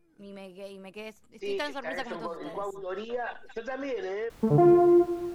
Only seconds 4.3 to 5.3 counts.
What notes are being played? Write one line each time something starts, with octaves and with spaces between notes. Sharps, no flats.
A3
D3
F4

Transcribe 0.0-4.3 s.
Y me, y me quedé. Estoy tan sorpresa como todos ustedes. autoría, yo también, ¿eh?